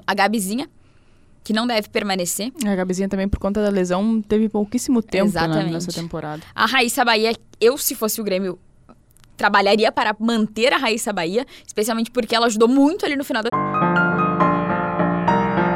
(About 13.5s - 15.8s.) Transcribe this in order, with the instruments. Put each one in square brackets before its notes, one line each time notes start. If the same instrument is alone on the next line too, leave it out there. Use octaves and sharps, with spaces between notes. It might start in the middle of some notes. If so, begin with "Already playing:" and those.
[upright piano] G1 C6
D#6
F3
F6
G1
D#6
A#1 C6
F3
A#1
C2 A#5
F3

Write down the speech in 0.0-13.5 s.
A Gabizinha, que não deve permanecer. A Gabizinha também, por conta da lesão, teve pouquíssimo tempo né, nessa temporada. A Raíssa Bahia, eu, se fosse o Grêmio, trabalharia para manter a Raíssa Bahia, especialmente porque ela ajudou muito ali no final da